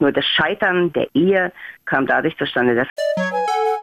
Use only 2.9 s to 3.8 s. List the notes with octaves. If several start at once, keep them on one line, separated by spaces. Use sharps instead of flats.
D5 D#5
F#3 C#5
B4 G#5
A4 F#5
F#5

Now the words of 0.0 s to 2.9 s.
nur das Scheitern der Ehe kam dadurch zustande, dass